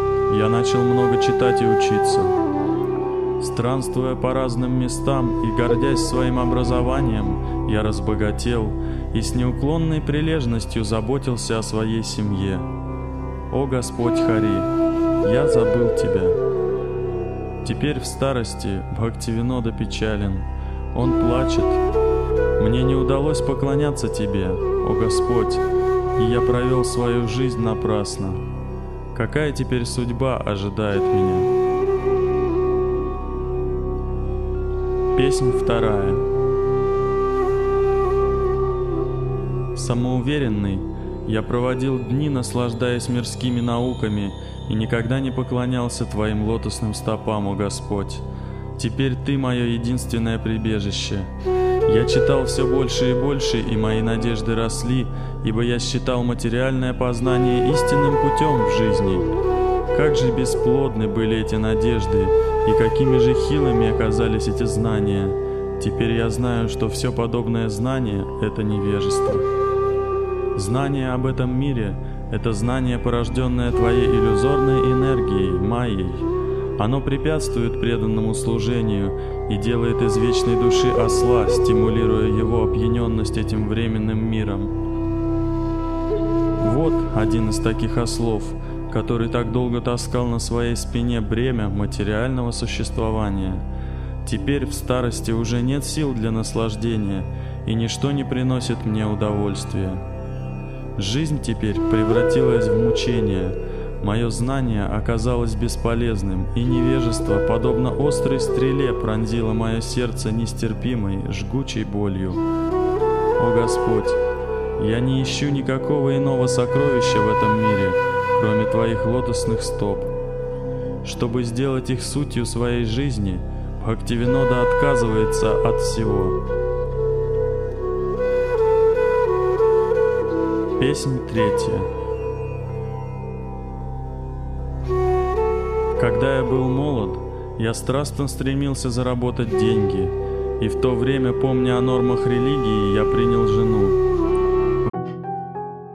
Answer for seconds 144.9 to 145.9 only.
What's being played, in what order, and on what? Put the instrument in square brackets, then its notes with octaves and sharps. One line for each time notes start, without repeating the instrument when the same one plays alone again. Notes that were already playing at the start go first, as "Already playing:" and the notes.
[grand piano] F2 C3 E3 F#4 F#5
G4 G5
G#4 G#5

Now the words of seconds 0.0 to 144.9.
Я начал много читать и учиться. Странствуя по разным местам и гордясь своим образованием, я разбогател и с неуклонной прилежностью заботился о своей семье. О Господь Хари, я забыл Тебя. Теперь в старости Бхактивинода печален. Он плачет. Мне не удалось поклоняться Тебе, о Господь, и я провел свою жизнь напрасно. Какая теперь судьба ожидает меня? Песнь вторая. Самоуверенный, я проводил дни, наслаждаясь мирскими науками, и никогда не поклонялся Твоим лотосным стопам, о Господь. Теперь Ты мое единственное прибежище. Я читал все больше и больше, и мои надежды росли, ибо я считал материальное познание истинным путем в жизни. Как же бесплодны были эти надежды, и какими же хилыми оказались эти знания. Теперь я знаю, что все подобное знание— это невежество. Знание об этом мире— это знание, порожденное твоей иллюзорной энергией, майей. Оно препятствует преданному служению и делает из вечной души осла, стимулируя его опьяненность этим временным миром. Вот один из таких ослов, который так долго таскал на своей спине бремя материального существования. Теперь в старости уже нет сил для наслаждения, и ничто не приносит мне удовольствия. Жизнь теперь превратилась в мучение— Мое знание оказалось бесполезным, и невежество, подобно острой стреле, пронзило мое сердце нестерпимой, жгучей болью. О Господь, я не ищу никакого иного сокровища в этом мире, кроме Твоих лотосных стоп. Чтобы сделать их сутью своей жизни, Бхактивинода отказывается от всего. Песнь третья. Когда я был молод, я страстно стремился заработать деньги, и в то время, помня о нормах религии, я принял жену.